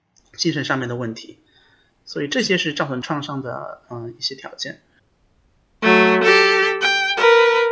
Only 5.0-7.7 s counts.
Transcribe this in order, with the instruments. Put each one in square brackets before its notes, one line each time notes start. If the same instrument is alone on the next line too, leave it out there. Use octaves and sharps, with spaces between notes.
[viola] F#3 A3
G4 A4
G5
A#4 B4